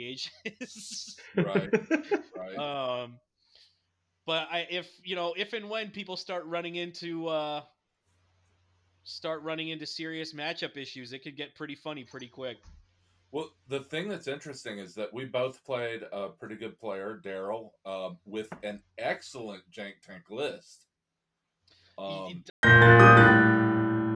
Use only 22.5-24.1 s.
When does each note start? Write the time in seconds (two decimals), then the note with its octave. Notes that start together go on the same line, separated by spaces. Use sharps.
22.63 A#2 G6 A#6
22.81 A#2 F#6 A6
22.99 G3 D#6 G6
23.17 A2 F#6 A6